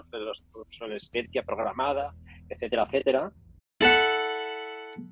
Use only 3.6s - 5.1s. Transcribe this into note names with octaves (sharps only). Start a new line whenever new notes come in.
E4 A4 E5 F#5